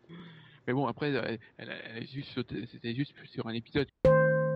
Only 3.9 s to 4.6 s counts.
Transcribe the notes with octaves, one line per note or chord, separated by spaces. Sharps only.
D#3 A3 C5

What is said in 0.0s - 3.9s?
Mais bon, après, elle, elle, a- elle a juste sauté- c'était juste sur un épisode,